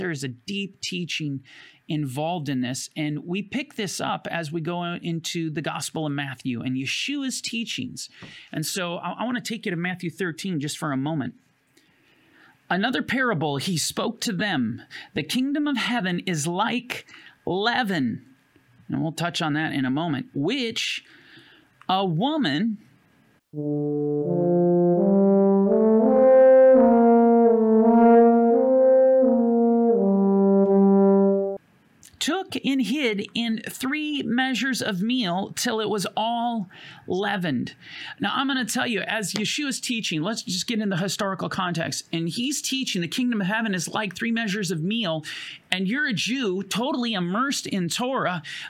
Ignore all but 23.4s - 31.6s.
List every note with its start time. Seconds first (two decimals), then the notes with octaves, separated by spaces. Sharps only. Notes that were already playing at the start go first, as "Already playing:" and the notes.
23.55 D3
24.25 F3
24.97 G3
25.68 A3
26.04 C4
26.75 A#3
27.46 A3
27.81 A#3
28.17 A#3
28.52 C4
29.23 A#3
29.94 G3
30.66 G3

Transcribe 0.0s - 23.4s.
There is a deep teaching involved in this. And we pick this up as we go into the Gospel of Matthew and Yeshua's teachings. And so I, I want to take you to Matthew 13 just for a moment. Another parable he spoke to them The kingdom of heaven is like leaven. And we'll touch on that in a moment, which a woman